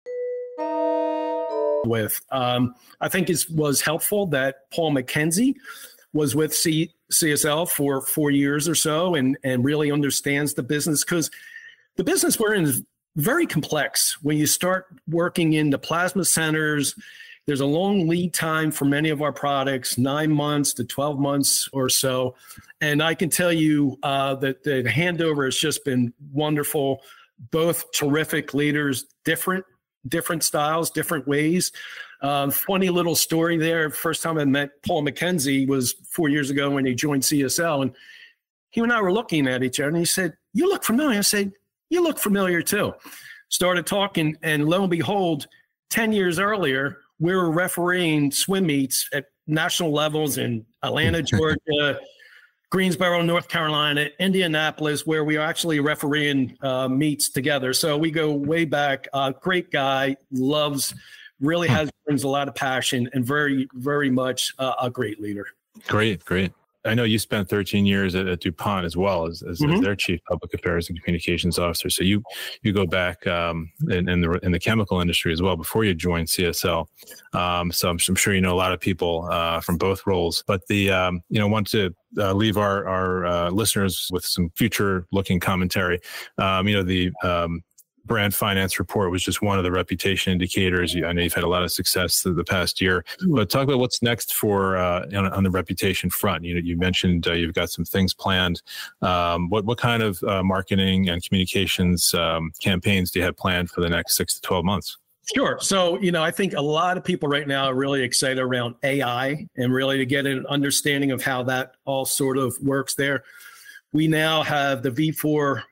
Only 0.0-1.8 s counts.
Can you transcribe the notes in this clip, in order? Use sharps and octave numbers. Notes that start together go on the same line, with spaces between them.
B4
D#4 B4 E5
A4 D5 B5